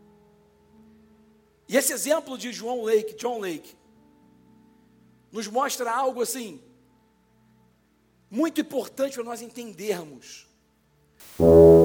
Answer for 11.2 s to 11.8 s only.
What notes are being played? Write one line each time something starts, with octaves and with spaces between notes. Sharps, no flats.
E2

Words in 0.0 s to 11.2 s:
E esse exemplo de João Lake, John Lake, nos mostra algo assim, muito importante para nós entendermos.